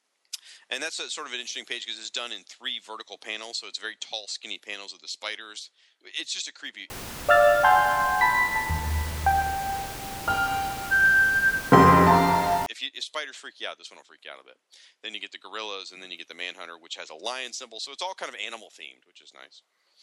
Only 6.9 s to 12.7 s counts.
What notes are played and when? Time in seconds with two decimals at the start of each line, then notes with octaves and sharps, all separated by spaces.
7.29 D5 F5 E6 F6 A6
7.63 F#5 G#5 A5 C6 G6
8.21 A5 B5 B6
8.56 A5
8.70 D#2
9.26 G5
10.28 G5 F6
10.91 G6
11.72 F#1 F2 G4 C6
12.07 F5 A5 A#5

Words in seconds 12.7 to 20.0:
If, you, if spiders freak you out, this one will freak you out a bit. Then you get the gorillas, and then you get the manhunter, which has a lion symbol. So it's all kind of animal themed, which is nice.